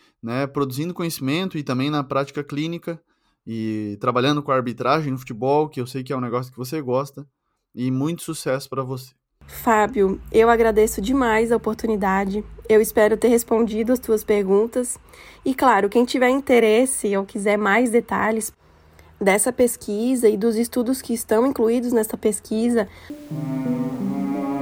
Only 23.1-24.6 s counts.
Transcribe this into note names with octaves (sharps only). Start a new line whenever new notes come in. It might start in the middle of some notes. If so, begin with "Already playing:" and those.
Already playing: D4
C3 D#3
B3
C#3 G3
D4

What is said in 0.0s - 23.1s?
né, produzindo conhecimento e também na prática clínica e trabalhando com a arbitragem no futebol, que eu sei que é um negócio que você gosta, e muito sucesso para você. Fábio, eu agradeço demais a oportunidade. Eu espero ter respondido as tuas perguntas. E claro, quem tiver interesse ou quiser mais detalhes dessa pesquisa e dos estudos que estão incluídos nessa pesquisa,